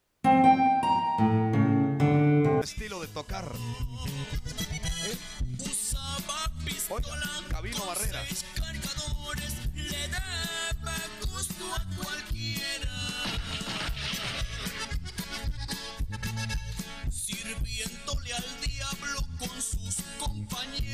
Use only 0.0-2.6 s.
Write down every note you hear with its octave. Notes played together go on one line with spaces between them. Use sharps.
C4
G5
A#5
A2
C#3
D3
C3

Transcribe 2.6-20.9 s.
estilo de tocar. Usaba pistola Oiga, Gabino con Barrera. le gusto a cualquiera. Sirviéndole al diablo con sus compañeros.